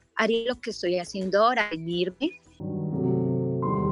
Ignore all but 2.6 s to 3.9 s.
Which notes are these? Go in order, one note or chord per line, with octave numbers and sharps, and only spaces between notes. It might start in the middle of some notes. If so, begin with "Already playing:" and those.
Already playing: G2 D#3 F#3
C3 F#3 A3
E2 D#3 G3 C6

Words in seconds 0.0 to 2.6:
haría lo que estoy haciendo ahora, venirme